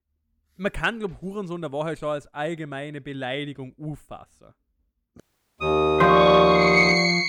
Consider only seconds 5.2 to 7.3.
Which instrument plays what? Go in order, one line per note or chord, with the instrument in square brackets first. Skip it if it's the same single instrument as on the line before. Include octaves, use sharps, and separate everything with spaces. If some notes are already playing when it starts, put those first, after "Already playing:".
[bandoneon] D#2 D#6
[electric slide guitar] F3 C5 [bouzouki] G3 B3 [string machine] C#6
[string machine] C7 C#7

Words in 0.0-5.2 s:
man kann, glaube ich, Hurensohn der Woche schon als allgemeine Beleidigung auffassen.